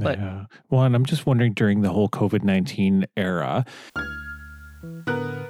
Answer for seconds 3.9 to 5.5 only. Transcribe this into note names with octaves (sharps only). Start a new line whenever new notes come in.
D2 F6 G#6
E3
A2 D3 B3 A#4 F#6